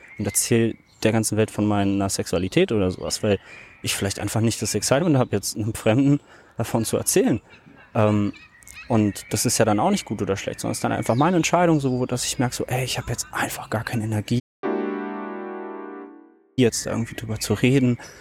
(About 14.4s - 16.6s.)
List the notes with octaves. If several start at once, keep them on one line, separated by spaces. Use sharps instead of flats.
G#3 A#3 D4 E4 F#4 G4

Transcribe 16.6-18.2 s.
jetzt irgendwie drüber zu reden.